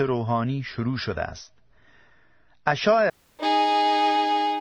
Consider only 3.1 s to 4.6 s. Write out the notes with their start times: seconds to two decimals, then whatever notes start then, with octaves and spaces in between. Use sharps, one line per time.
3.40 D#4 G#4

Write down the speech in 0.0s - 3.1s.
روحانی شروع شده است. اشاع